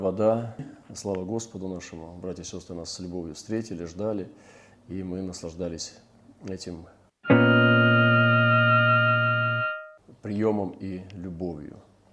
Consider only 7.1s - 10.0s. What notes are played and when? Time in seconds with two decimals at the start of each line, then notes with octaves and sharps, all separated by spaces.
7.30 A#2 B3 C#4 D#5 F6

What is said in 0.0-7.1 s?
вода. Слава Господу нашему. Братья и сестры нас с любовью встретили, ждали, и мы наслаждались этим